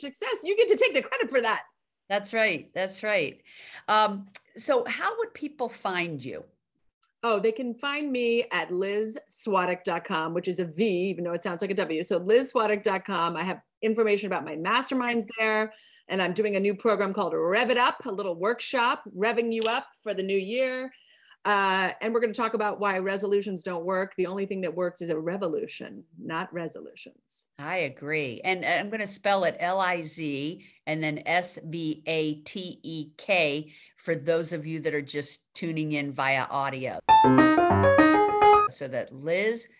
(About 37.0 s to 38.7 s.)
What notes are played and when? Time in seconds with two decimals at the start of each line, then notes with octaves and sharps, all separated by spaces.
37.09 A5
37.24 C3
37.38 D#4
37.57 F4
37.70 G2
37.83 C#5
37.98 D#4
38.14 G#4
38.28 G#4
38.42 G#4
38.53 D#6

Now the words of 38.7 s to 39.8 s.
So that Liz